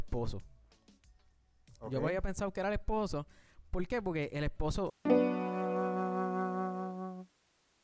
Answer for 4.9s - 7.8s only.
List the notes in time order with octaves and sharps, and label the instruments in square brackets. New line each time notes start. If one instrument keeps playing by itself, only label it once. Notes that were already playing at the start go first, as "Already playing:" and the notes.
[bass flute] F#3 [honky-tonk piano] B3 D4